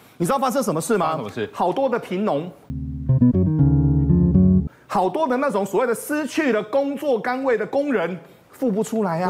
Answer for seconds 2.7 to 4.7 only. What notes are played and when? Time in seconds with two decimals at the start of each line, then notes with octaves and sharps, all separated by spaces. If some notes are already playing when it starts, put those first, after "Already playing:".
Already playing: D2 C3
3.09 C3 C4
3.21 B2 B3
3.34 F#2 F#3
3.46 D#3
3.59 D2 C#3
4.10 F2 F3
4.34 F#2 F#3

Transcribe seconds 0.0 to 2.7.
你知道发生什么事吗？什么事？好多的贫农，